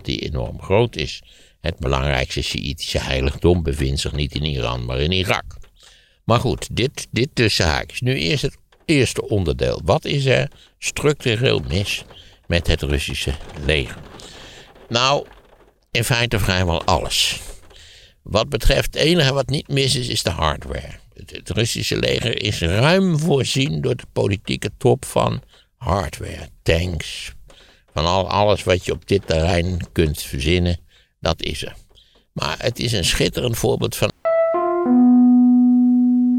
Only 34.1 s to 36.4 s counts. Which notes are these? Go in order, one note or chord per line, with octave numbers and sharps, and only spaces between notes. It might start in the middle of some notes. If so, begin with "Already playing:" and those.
E5
F4
B3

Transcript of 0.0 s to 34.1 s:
die enorm groot is. Het belangrijkste Shiïtische heiligdom bevindt zich niet in Iran, maar in Irak. Maar goed, dit, dit tussen haakjes. Nu eerst het eerste onderdeel. Wat is er structureel mis met het Russische leger? Nou, in feite vrijwel alles. Wat betreft het enige wat niet mis is, is de hardware. Het, Russische leger is ruim voorzien door de politieke top van hardware. Tanks, van al, alles wat je op dit terrein kunt verzinnen, dat is er. Maar het is een schitterend voorbeeld van